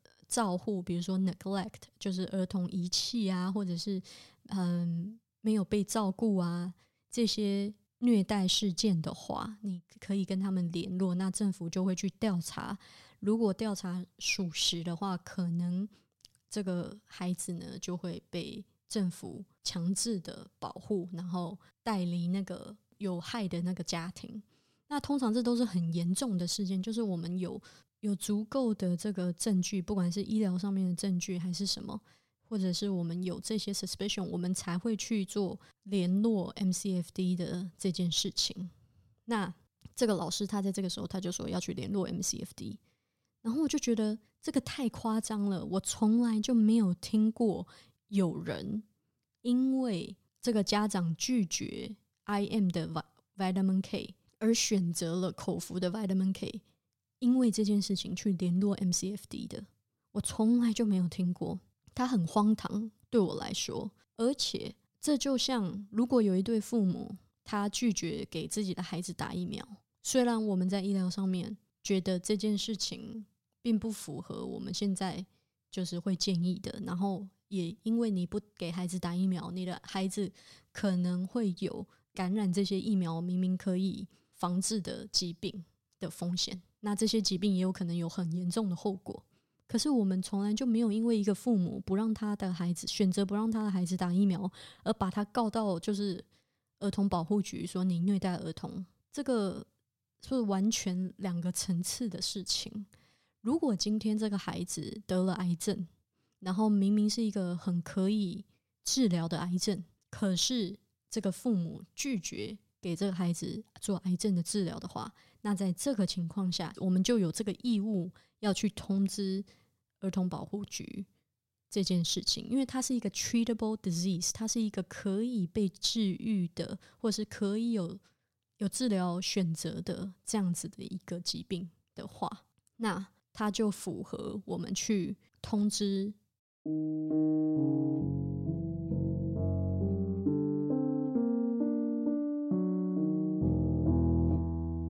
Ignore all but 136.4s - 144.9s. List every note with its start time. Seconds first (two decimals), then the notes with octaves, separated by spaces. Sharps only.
136.66 D#3
137.10 D#3
137.56 C#3
138.01 F#1
138.46 E3
138.90 F#1
139.36 F#2
139.81 G3
140.26 D3
140.70 C4
141.15 A#3
141.60 D4
142.06 D4
142.51 F#3
142.96 D#3
143.41 E1
143.86 E2
144.31 E2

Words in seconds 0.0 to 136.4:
照护，比如说 neglect，就是儿童遗弃啊，或者是 嗯没有被照顾啊这些。虐待事件的话，你可以跟他们联络，那政府就会去调查。如果调查属实的话，可能这个孩子呢就会被政府强制的保护，然后带离那个有害的那个家庭。那通常这都是很严重的事件，就是我们有有足够的这个证据，不管是医疗上面的证据还是什么。或者是我们有这些 suspicion，我们才会去做联络 MCFD 的这件事情。那 这个老师他在这个时候他就说要去联络 MCFD，然后我就觉得这个太夸张了。我从来就没有听过有人 因为这个家长拒绝 IM 的 vitamin K 而选择了口服的 vitamin K，因为这件事情去联络 MCFD 的，我从来就没有听过。他很荒唐，对我来说，而且这就像如果有一对父母，他拒绝给自己的孩子打疫苗，虽然我们在医疗上面觉得这件事情并不符合我们现在就是会建议的，然后也因为你不给孩子打疫苗，你的孩子可能会有感染这些疫苗明明可以防治的疾病的风险，那这些疾病也有可能有很严重的后果。可是我们从来就没有因为一个父母不让他的孩子选择不让他的孩子打疫苗，而把他告到就是儿童保护局说你虐待儿童，这个是完全两个层次的事情。如果今天这个孩子得了癌症，然后明明是一个很可以治疗的癌症，可是这个父母拒绝给这个孩子做癌症的治疗的话，那在这个情况下，我们就有这个义务。要去通知儿童保护局 这件事情，因为它是一个 treatable disease，它是一个可以被治愈的，或是可以有 有治疗选择的这样子的一个疾病的话，那它就符合我们去通知